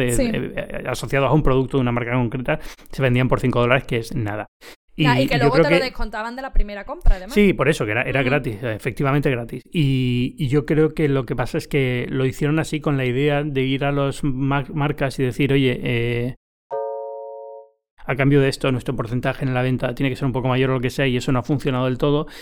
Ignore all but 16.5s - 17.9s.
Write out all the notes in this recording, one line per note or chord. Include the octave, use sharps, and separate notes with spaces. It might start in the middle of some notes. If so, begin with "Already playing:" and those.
A4 C#5 F5 A#5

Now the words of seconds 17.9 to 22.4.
a cambio de esto nuestro porcentaje en la venta tiene que ser un poco mayor o lo que sea y eso no ha funcionado del todo.